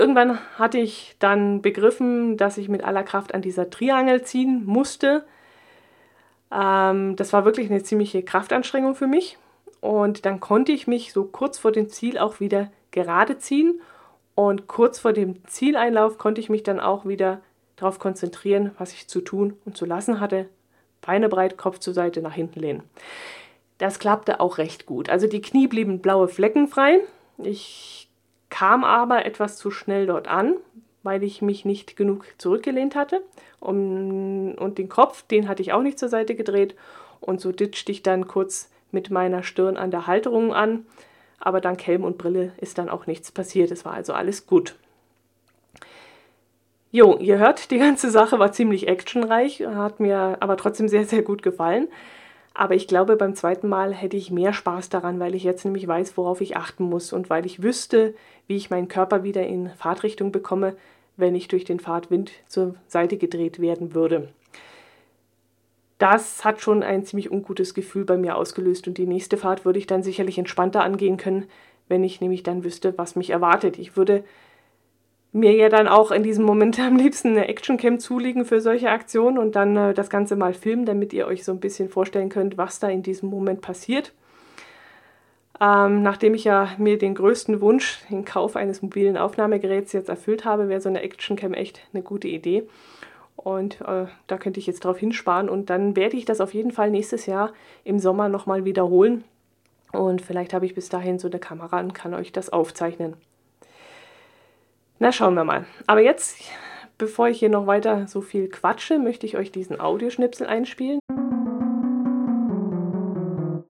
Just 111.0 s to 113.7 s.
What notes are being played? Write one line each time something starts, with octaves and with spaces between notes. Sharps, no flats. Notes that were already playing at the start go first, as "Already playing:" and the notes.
C4
B3 C#4
A#3 C4
A3 B3
A#3 C4
B3 C#4
B3 C#4
A#3 C4
F#3 G#3
F3 G3
F#3 G#3
E3 F#3
D#3 F3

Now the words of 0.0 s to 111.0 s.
irgendwann hatte ich dann begriffen, dass ich mit aller Kraft an dieser Triangel ziehen musste. Ähm, das war wirklich eine ziemliche Kraftanstrengung für mich. Und dann konnte ich mich so kurz vor dem Ziel auch wieder gerade ziehen. Und kurz vor dem Zieleinlauf konnte ich mich dann auch wieder darauf konzentrieren, was ich zu tun und zu lassen hatte. Beine breit, Kopf zur Seite, nach hinten lehnen. Das klappte auch recht gut. Also die Knie blieben blaue Flecken frei. Ich kam aber etwas zu schnell dort an, weil ich mich nicht genug zurückgelehnt hatte. und den Kopf, den hatte ich auch nicht zur Seite gedreht. Und so ditchte ich dann kurz mit meiner Stirn an der Halterung an. Aber dank Helm und Brille ist dann auch nichts passiert. Es war also alles gut. Jo, ihr hört, die ganze Sache war ziemlich actionreich, hat mir aber trotzdem sehr, sehr gut gefallen. Aber ich glaube, beim zweiten Mal hätte ich mehr Spaß daran, weil ich jetzt nämlich weiß, worauf ich achten muss und weil ich wüsste, wie ich meinen Körper wieder in Fahrtrichtung bekomme, wenn ich durch den Fahrtwind zur Seite gedreht werden würde das hat schon ein ziemlich ungutes Gefühl bei mir ausgelöst und die nächste Fahrt würde ich dann sicherlich entspannter angehen können, wenn ich nämlich dann wüsste, was mich erwartet. Ich würde mir ja dann auch in diesem Moment am liebsten eine Actioncam zulegen für solche Aktionen und dann äh, das Ganze mal filmen, damit ihr euch so ein bisschen vorstellen könnt, was da in diesem Moment passiert. Ähm, nachdem ich ja mir den größten Wunsch, den Kauf eines mobilen Aufnahmegeräts jetzt erfüllt habe, wäre so eine Actioncam echt eine gute Idee. Und äh, da könnte ich jetzt drauf hinsparen. Und dann werde ich das auf jeden Fall nächstes Jahr im Sommer nochmal wiederholen. Und vielleicht habe ich bis dahin so eine Kamera und kann euch das aufzeichnen. Na, schauen wir mal. Aber jetzt, bevor ich hier noch weiter so viel quatsche, möchte ich euch diesen Audioschnipsel einspielen.